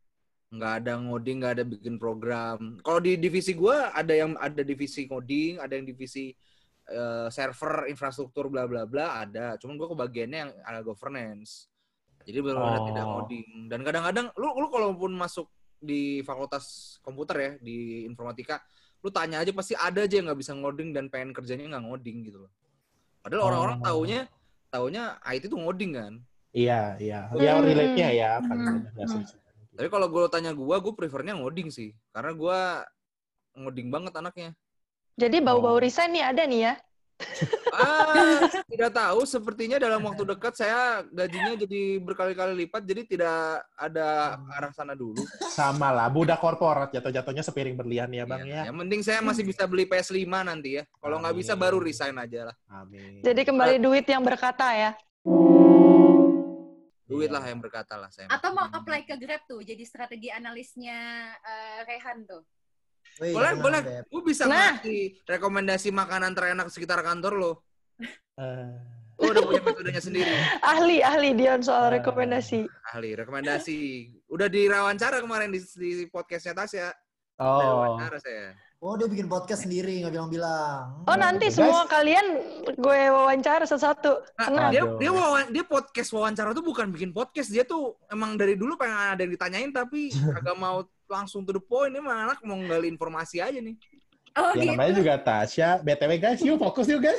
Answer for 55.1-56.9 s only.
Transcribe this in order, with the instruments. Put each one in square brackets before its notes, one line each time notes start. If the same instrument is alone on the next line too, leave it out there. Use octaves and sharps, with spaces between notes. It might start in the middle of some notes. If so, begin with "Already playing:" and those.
[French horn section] F3 F#3 C4 C#4 E4